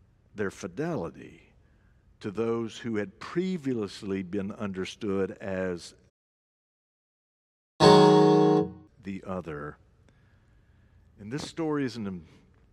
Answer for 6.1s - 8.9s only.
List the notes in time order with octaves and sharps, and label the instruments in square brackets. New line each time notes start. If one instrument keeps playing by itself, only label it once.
[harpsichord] D#3 F#3 G#3 F#4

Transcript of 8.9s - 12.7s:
the other. And this story is an,